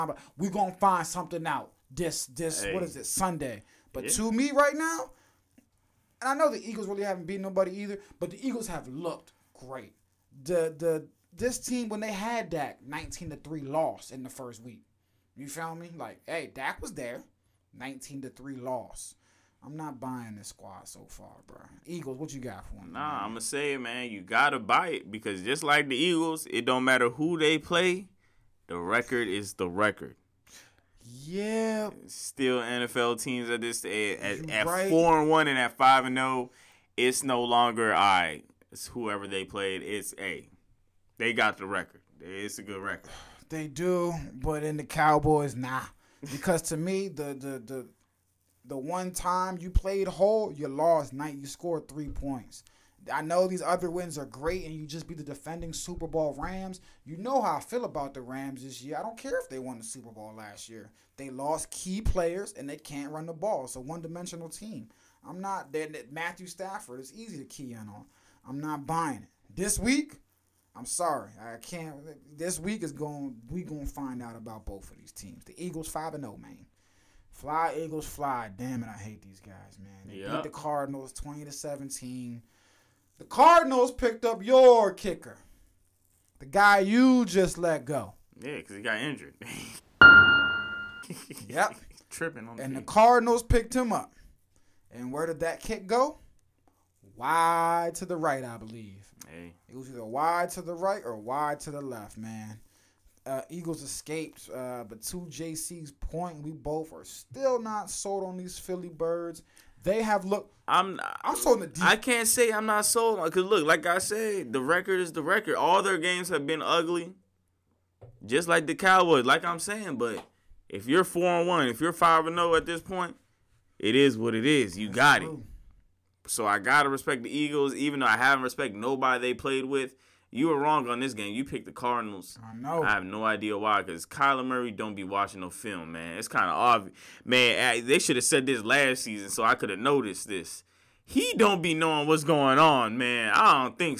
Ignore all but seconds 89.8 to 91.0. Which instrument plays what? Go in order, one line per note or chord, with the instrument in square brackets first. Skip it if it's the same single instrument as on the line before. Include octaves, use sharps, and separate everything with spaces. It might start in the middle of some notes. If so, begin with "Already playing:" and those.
[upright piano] F6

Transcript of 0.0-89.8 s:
I'm, we gonna find something out this this what Hey. is it Sunday. But Yeah. to me right now, and I know the Eagles really haven't beat nobody either, but the Eagles have looked great. The the this team when they had Dak, 19 to three loss in the first week. You feel me? Like, hey, Dak was there, 19 to three loss. I'm not buying this squad so far, bro. Eagles, what you got for them? Nah, I'm gonna say man. You gotta buy it because just like the Eagles, it don't matter who they play. The record is the record. Yeah, Still NFL teams at this at, at, at right. four and one and at five and zero. It's no longer I. It's whoever they played. It's a. They got the record. It's a good record. They do, but in the Cowboys, nah. Because to me, the the the the one time you played whole, you lost night. You scored three points. I know these other wins are great, and you just be the defending Super Bowl Rams. You know how I feel about the Rams this year. I don't care if they won the Super Bowl last year. They lost key players, and they can't run the ball. It's a one-dimensional team. I'm not. Then Matthew Stafford is easy to key in on. I'm not buying it this week. I'm sorry, I can't. This week is going. We gonna find out about both of these teams. The Eagles five and zero, man. Fly Eagles, fly. Damn it, I hate these guys, man. They beat the Cardinals twenty to seventeen. The Cardinals picked up your kicker, the guy you just let go, Yeah, because he got injured.